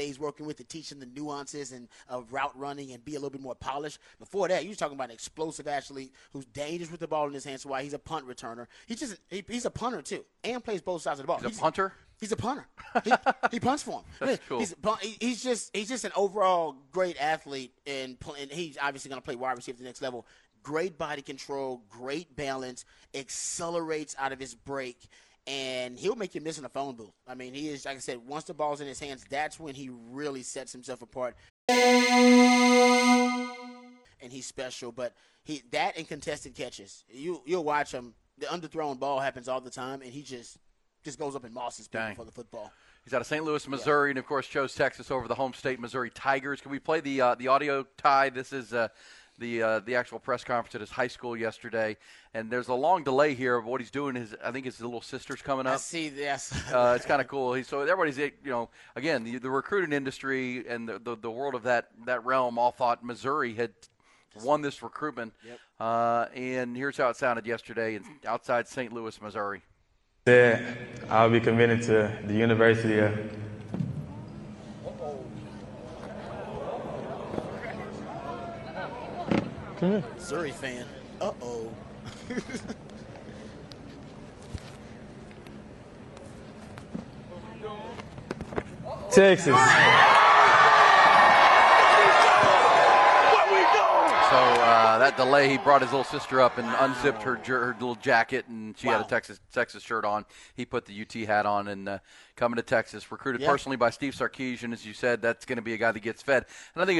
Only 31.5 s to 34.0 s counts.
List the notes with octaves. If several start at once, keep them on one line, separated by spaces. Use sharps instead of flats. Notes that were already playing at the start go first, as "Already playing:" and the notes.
B3 C7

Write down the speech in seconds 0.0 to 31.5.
he's working with to teach him the nuances and of route running and be a little bit more polished. Before that, you're talking about an explosive athlete who's dangerous with the ball in his hands. So why he's a punt returner. He's just he, he's a punter too, and plays both sides of the ball. He's a punter? He's a punter. He, he punts for him. That's cool. He's, he's just he's just an overall great athlete, and, and he's obviously going to play wide receiver at the next level. Great body control, great balance, accelerates out of his break, and he'll make you miss in a phone booth. I mean, he is like I said. Once the ball's in his hands, that's when he really sets himself apart,